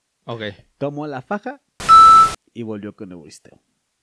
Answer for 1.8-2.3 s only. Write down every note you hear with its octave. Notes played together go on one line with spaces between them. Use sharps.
E6